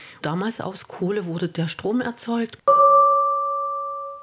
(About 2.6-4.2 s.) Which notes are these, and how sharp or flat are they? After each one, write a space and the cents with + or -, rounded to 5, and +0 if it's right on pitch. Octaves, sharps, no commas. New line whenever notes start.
C#5 +0 D6 +0